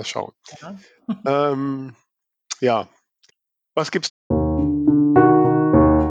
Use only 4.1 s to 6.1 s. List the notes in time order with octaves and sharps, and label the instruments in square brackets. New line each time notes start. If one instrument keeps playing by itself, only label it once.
[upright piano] D#2
D3
D3
D#3 F#4
D#3
D#2